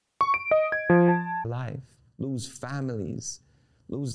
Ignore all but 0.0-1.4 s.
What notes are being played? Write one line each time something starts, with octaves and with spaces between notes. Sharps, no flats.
C#6
D7
D#5
G#6
F3
A5